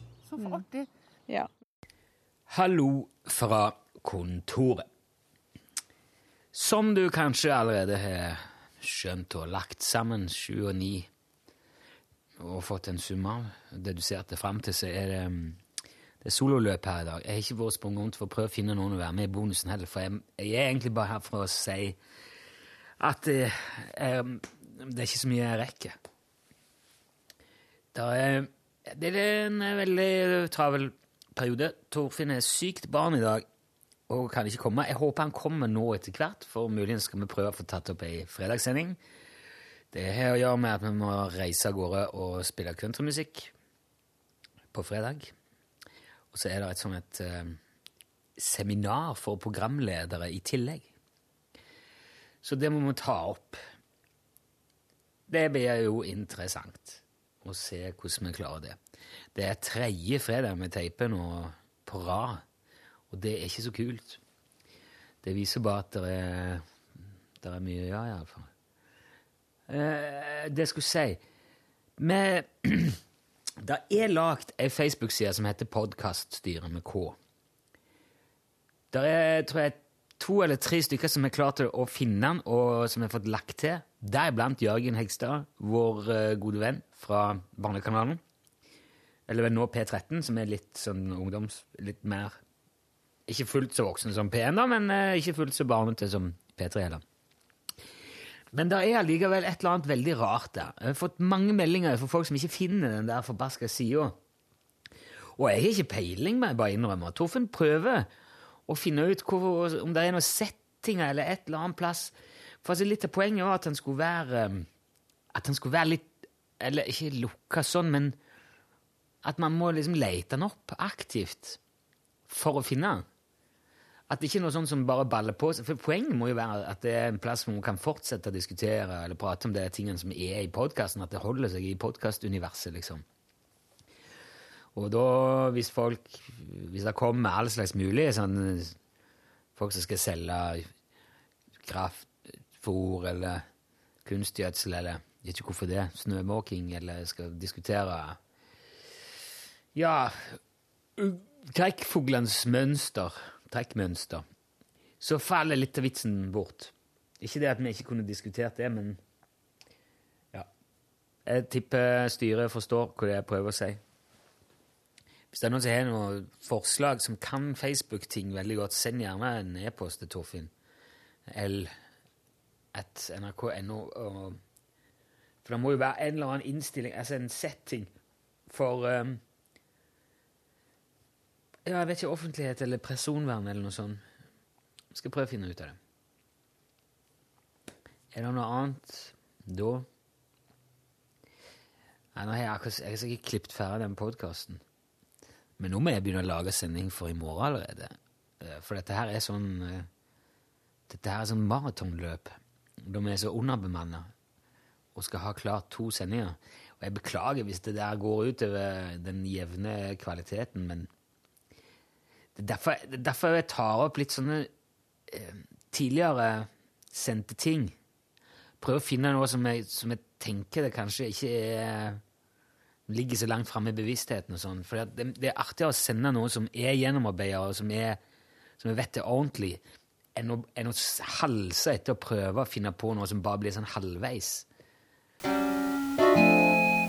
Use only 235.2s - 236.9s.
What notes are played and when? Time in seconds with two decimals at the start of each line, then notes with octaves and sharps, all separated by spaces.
235.24 F#3 G3 C#4
235.98 D4 F4 F#4 D#5 E5
236.16 F3 A3 C4 G#5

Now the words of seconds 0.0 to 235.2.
Så artig. Ja. Hallo fra kontoret. Som du kanskje allerede har skjønt og lagt sammen sju og ni og fått en sum av, dedusert det fram til, så er det, mm, det sololøp her i dag. Jeg har ikke vært sprunget rundt for å prøve å finne noen å være med i bonusen heller, for jeg, jeg er egentlig bare her for å si at eh, eh, det er ikke så mye jeg rekker. Er, det er en veldig travel periode. Torfinn er sykt barn i dag og kan ikke komme. Jeg håper han kommer nå etter hvert, for muligens skal vi prøve å få tatt opp ei fredagssending. Det har å gjøre med at vi må reise av gårde og spille countrymusikk på fredag. Og så er det et sånn et eh, seminar for programledere i tillegg. Så det må vi ta opp. Det blir jo interessant å se hvordan vi klarer det. Det er tredje fredag vi teiper nå på rad, og det er ikke så kult. Det viser bare at det er, det er mye å gjøre, iallfall. Eh, det jeg skulle si med, Det er lagd ei Facebook-side som heter Podkaststyret med K. Det er tror jeg, to eller tre stykker som har klart å finne den, og som har fått lagt til. Deriblant Jørgen Hegstad, vår eh, gode venn fra Barnekanalen. Eller nå P13, som er litt sånn ungdoms... Litt mer Ikke fullt så voksen som P1, da, men eh, ikke fullt så barnete som P3 heller. Men det er allikevel et eller annet veldig rart der. Jeg har fått mange meldinger fra folk som ikke finner den der forbaska sida. Og jeg har ikke peiling, må jeg bare innrømme. Torfinn prøver å finne ut hvor, om det er noen settinger eller et eller annet plass. For altså, litt av poenget var at han skulle være At han skulle være litt Eller ikke lukka sånn, men at man må liksom lete den opp aktivt for å finne den. At det ikke er noe sånt som bare baller på seg. For poenget må jo være at det er en plass hvor man kan fortsette å diskutere eller prate om de tingene som er i podkasten, at det holder seg i podkastuniverset, liksom. Og da, hvis folk Hvis det kommer all slags mulig sånn Folk som skal selge kraftfôr eller kunstgjødsel eller jeg vet ikke hvorfor det, snømåking, eller skal diskutere Ja, Krekkfuglenes mønster, trekkmønster, så faller litt av vitsen bort. Ikke det at vi ikke kunne diskutert det, men ja. Jeg tipper styret forstår hva det er jeg prøver å si. Hvis det er noen som har noen forslag som kan Facebook-ting veldig godt, send gjerne en e-post til Torfinn. L at nrk.no. For det må jo være en eller annen innstilling, altså en setting for um, Ja, jeg vet ikke, offentlighet eller personvern eller noe sånt. Jeg skal prøve å finne ut av det. Er det noe annet da? Nei, nå har jeg akkurat jeg har sikkert klippet ferdig den podkasten. Men nå må jeg begynne å lage sending for i morgen allerede. Eh, For dette her er sånn eh, Dette her er sånn maratonløp. da vi er så underbemanna og skal ha klart to sendinger. Og jeg beklager hvis det der går utover den jevne kvaliteten, men derfor, er derfor jeg tar opp litt sånne eh, tidligere sendte ting. Prøver å finne noe som jeg, som jeg tenker det kanskje ikke er ligger så langt framme i bevisstheten. og sånn, For det, det er artigere å sende noe som er gjennomarbeida, og som, er, som jeg vet er ordentlig, enn å, enn å halse etter å prøve å finne på noe som bare blir sånn halvveis.